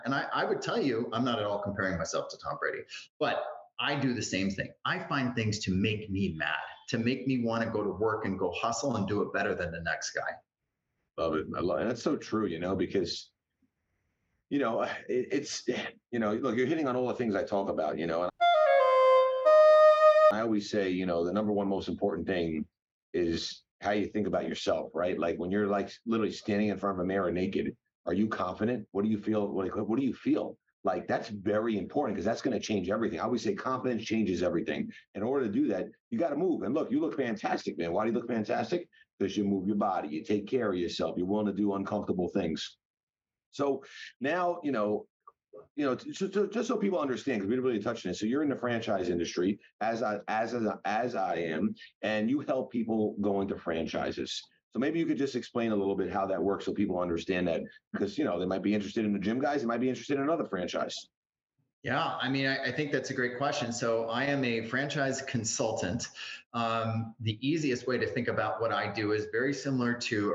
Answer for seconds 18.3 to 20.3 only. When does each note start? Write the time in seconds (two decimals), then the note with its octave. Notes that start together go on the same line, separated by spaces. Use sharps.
18.41 F5
18.54 D#5
18.67 C#5
18.80 C5
19.46 D#5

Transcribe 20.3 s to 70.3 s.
I always say, you know, the number one most important thing is how you think about yourself, right? Like when you're like literally standing in front of a mirror naked, are you confident? What do you feel? What do you feel? Like that's very important because that's going to change everything. I always say confidence changes everything. In order to do that, you got to move. And look, you look fantastic, man. Why do you look fantastic? Because you move your body, you take care of yourself, you're willing to do uncomfortable things. So now, you know, you know, just, just so people understand, because we didn't really touch on it. So you're in the franchise industry, as I, as as I am, and you help people go into franchises. So maybe you could just explain a little bit how that works so people understand that because you know they might be interested in the GYMGUYZ, they might be interested in another franchise. Yeah, I mean, I, I, think that's a great question. So, I am a franchise consultant. Um, the easiest way to think about what I do is very similar to a